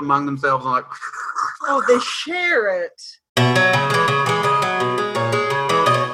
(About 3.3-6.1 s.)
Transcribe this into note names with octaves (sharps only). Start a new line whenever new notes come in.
B2 E5
F#3
C#3
E3 G#3
C#3
E3 G#3
C#3 D#5
F#3
B2
G#3
A#2 C#5
G#3
C#3
E3 G#3
B2 D#5
C#5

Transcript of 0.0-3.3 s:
among themselves and like, Oh, they share it.